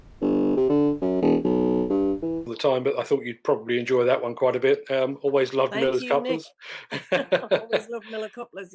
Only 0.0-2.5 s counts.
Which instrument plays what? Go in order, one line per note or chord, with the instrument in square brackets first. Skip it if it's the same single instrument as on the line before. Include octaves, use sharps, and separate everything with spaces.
[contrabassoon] G1
C3
D3
F#2
E1
B1
G2
E3